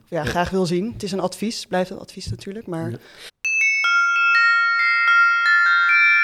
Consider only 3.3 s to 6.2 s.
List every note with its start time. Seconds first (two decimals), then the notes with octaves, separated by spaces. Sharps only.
3.45 E7
3.61 C#7
3.84 F6
4.16 E7
4.35 A#6
4.79 C7
5.08 F6
5.46 A6
5.66 G6
5.89 D7